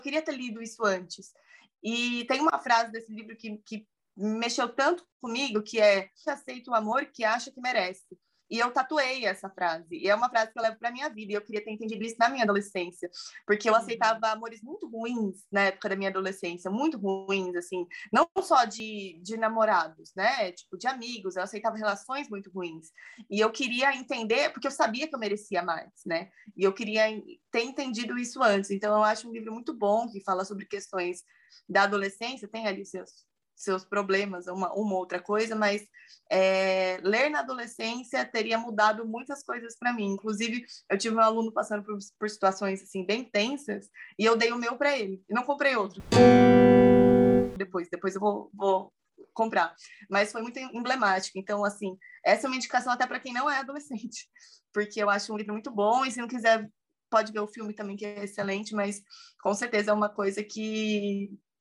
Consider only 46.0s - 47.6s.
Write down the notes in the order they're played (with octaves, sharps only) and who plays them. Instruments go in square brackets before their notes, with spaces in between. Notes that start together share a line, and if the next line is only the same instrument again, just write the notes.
[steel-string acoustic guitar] A#2 G3 B3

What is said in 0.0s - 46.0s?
queria ter lido isso antes. E tem uma frase desse livro que, que mexeu tanto comigo, que é, aceita o amor que acha que merece. E eu tatuei essa frase. E é uma frase que eu levo para minha vida. E eu queria ter entendido isso na minha adolescência. Porque eu uhum. aceitava amores muito ruins na época da minha adolescência. Muito ruins, assim. Não só de, de namorados, né? Tipo, de amigos. Eu aceitava relações muito ruins. E eu queria entender, porque eu sabia que eu merecia mais, né? E eu queria ter entendido isso antes. Então, eu acho um livro muito bom que fala sobre questões da adolescência. Tem ali seus seus problemas, uma, uma outra coisa, mas é, ler na adolescência teria mudado muitas coisas para mim. Inclusive, eu tive um aluno passando por, por, situações assim bem tensas e eu dei o meu para ele. E não comprei outro